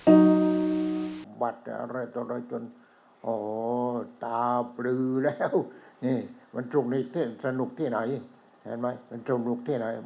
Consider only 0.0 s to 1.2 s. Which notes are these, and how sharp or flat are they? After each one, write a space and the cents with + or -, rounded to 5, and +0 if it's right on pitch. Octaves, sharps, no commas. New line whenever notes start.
F#3 +5 D#4 +0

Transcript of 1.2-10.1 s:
บัตรอะไรต่ออะไรจนโอ้ตาปลือแล้วนี่มันสนุกในที่สนุกที่ไหนเห็นไหมมันสนุกที่ไหน